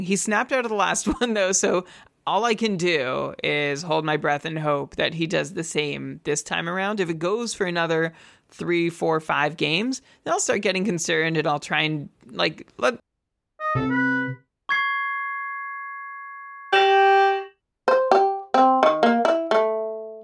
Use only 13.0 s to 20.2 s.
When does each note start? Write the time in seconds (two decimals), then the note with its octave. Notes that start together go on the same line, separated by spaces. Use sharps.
13.60 D#5
13.75 C3 A4
13.90 B4
14.69 C#6 G#6 C7
16.73 G4 A#6 E7 F#7
17.88 C5
18.11 G4
18.54 C4
18.83 D#3
19.03 A#3
19.25 E4
19.51 A3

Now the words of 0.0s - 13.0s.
He snapped out of the last one though, so all I can do is hold my breath and hope that he does the same this time around. If it goes for another three, four, five games, then I'll start getting concerned and I'll try and like let